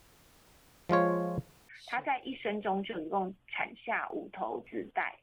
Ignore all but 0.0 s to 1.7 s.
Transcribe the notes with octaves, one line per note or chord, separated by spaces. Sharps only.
F3 G#3 F4 C#5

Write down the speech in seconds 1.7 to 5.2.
她在一生中就一共产下五头子代。